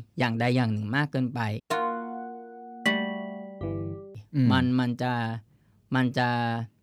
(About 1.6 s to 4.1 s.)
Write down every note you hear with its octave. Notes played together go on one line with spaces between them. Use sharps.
A#3 F4 F#4 F#5
G3 A3 F#4 B6 F#7
G1 E3 G4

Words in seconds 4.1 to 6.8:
อืมมันมันจะมันจะ